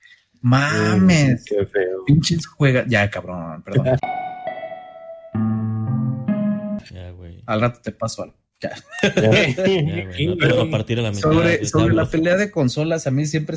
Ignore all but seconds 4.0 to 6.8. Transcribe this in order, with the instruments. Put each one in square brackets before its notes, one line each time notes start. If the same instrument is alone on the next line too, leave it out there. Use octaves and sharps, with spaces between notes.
[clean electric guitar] F#5
E5
A2
C3
G#3